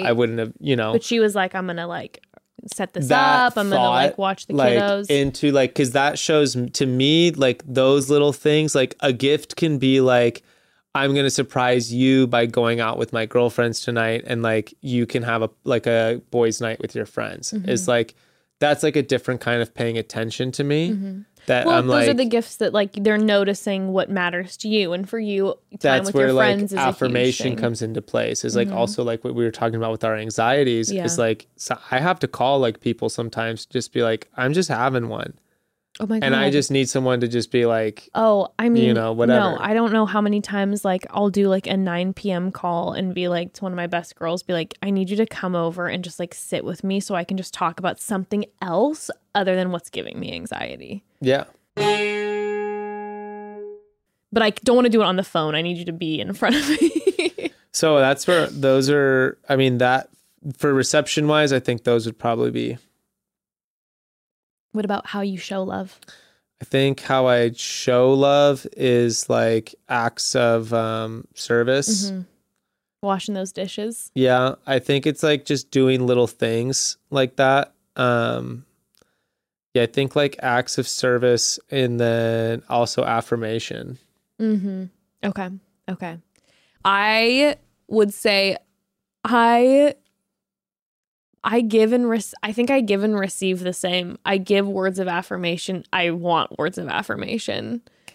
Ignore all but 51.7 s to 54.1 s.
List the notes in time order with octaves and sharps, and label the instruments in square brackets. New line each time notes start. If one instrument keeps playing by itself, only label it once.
[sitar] G#3 G#4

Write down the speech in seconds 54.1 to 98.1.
But I don't want to do it on the phone. I need you to be in front of me. So that's where those are. I mean, that for reception wise, I think those would probably be. what about how you show love? I think how I show love is like acts of um, service. Mhm. Washing those dishes. Yeah, I think it's like just doing little things like that. Um, yeah, I think like acts of service and then also affirmation. Mm-hmm. Okay. Okay. I would say I I give and rec- I think I give and receive the same. I give words of affirmation. I want words of affirmation.